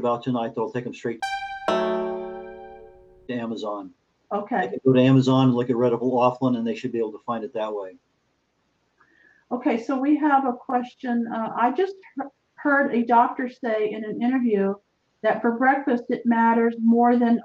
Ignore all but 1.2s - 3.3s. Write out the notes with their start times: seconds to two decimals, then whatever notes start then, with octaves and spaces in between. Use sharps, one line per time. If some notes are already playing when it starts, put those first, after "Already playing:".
1.22 G5
1.68 F#3 A3 D#4 C#5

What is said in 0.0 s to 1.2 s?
about tonight, they'll take them straight